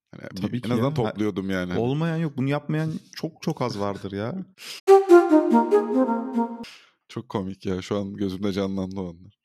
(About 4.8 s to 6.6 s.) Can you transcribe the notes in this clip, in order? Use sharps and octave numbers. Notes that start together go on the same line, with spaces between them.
G4
F4
D#4
A#3
G#4
C4
A#3
A#3